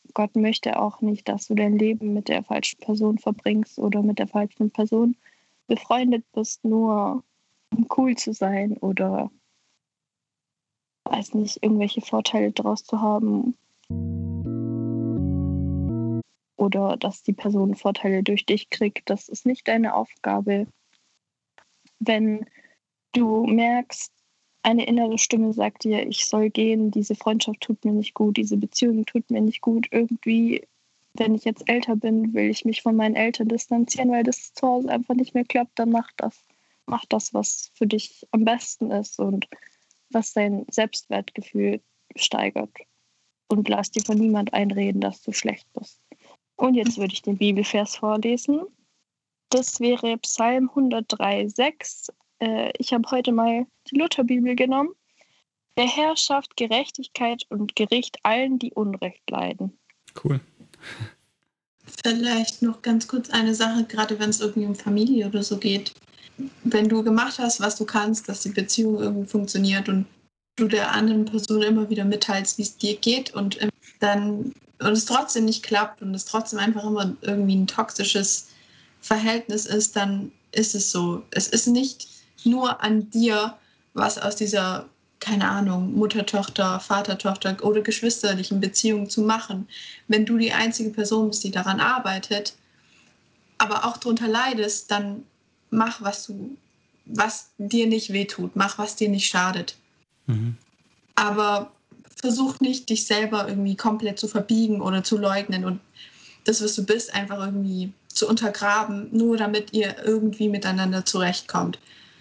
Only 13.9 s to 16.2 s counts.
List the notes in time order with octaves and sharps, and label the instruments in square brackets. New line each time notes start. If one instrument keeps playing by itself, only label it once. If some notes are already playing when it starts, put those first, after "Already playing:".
Already playing: [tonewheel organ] F#2 E3 A#3
A#2 A#3 C#4 E4
E2 C#3 F#3 C#4
A#2 A#3 E4